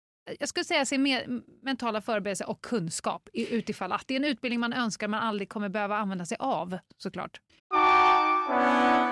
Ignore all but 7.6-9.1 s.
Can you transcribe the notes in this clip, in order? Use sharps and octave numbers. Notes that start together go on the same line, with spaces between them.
D#4 F#4 G5 A5 D6
B3 C#4 D4 E4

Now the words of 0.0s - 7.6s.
jag skulle säga sin me- mentala förberedelse och kunskap utifall att det är en utbildning man önskar man aldrig kommer behöva använda sig av såklart.